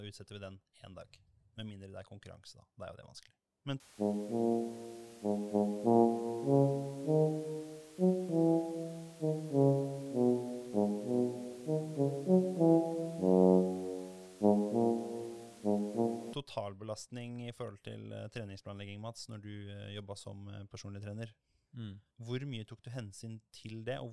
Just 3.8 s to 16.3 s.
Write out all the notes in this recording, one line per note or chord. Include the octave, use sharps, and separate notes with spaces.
G#2
A#2
G#2
G#2
A#2
C#3
D#3
F#3
E3
D#3
C#3
B2
G#2
B2
D#3
C#3
F#3
E3
F#2
G#2
A#2
G#2
A#2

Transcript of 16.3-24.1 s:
totalbelastning i forhold til uh, treningsplanlegging, Mats, når du uh, eh, jobba som personlig trener, mm. hvor mye tok du hensyn til det, og